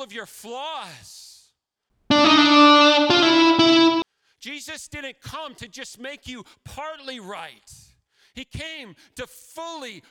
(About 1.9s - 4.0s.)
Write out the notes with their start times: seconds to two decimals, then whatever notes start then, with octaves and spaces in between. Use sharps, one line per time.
2.11 D4
2.24 D#4
2.38 D4
3.10 F4
3.22 E4
3.59 E4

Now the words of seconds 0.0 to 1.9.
of your flaws.